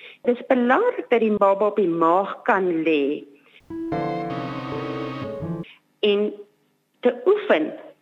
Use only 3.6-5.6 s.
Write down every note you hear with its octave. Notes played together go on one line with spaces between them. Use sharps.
E4
D3 E3 F3 B3 C5 F5
C3 C#4 D#4
A4 A#4
G#3 A3 C#5
D3 E3 F3